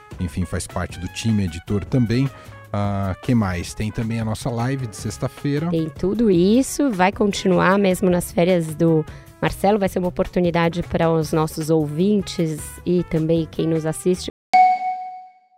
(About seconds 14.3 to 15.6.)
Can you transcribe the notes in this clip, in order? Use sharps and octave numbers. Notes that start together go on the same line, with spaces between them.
F#5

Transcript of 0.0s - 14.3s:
enfim, faz parte do time editor também. Uh, que mais? Tem também a nossa live de sexta-feira. Tem tudo isso, vai continuar mesmo nas férias do Marcelo. Vai ser uma oportunidade para os nossos ouvintes e também quem nos assiste